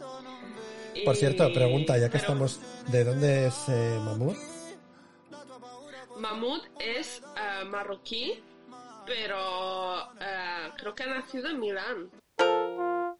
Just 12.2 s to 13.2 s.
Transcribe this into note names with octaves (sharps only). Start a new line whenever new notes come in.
F3 A4 A#4
F4